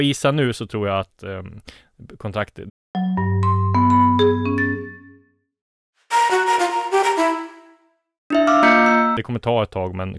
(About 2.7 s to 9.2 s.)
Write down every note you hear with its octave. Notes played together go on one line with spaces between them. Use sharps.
F#3
G2
C6
B3
B5
G#4
C#4
A6
A#5
F#4
A#5
F4
A#5
G4
A#5
E4
D4 E4 E5
F5 D6 E6 F6
A#3 F4 D#5 A#5 G6 C#7
E6